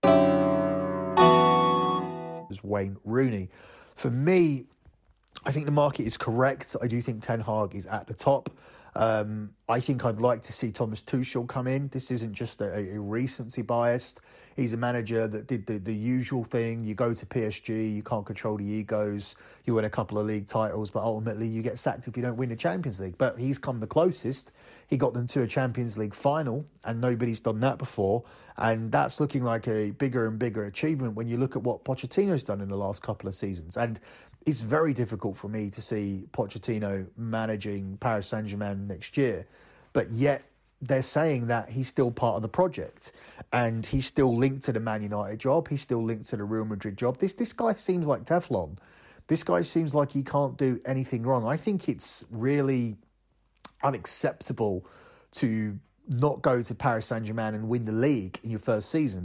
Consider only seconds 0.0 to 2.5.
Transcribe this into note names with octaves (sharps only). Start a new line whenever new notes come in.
F#2 D3 E4 G4 C#5
E3 B3 F#4 A5 C#6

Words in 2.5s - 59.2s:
as Wayne Rooney. For me, I think the market is correct. I do think Ten Hag is at the top. Um, I think I'd like to see Thomas Tuchel come in. This isn't just a, a recency biased. He's a manager that did the, the usual thing. You go to PSG, you can't control the egos. You win a couple of league titles, but ultimately you get sacked if you don't win the Champions League. But he's come the closest. He got them to a Champions League final, and nobody's done that before. And that's looking like a bigger and bigger achievement when you look at what Pochettino's done in the last couple of seasons. And it's very difficult for me to see Pochettino managing Paris Saint Germain next year, but yet they're saying that he's still part of the project and he's still linked to the Man United job. He's still linked to the Real Madrid job. This this guy seems like Teflon. This guy seems like he can't do anything wrong. I think it's really unacceptable to not go to Paris Saint Germain and win the league in your first season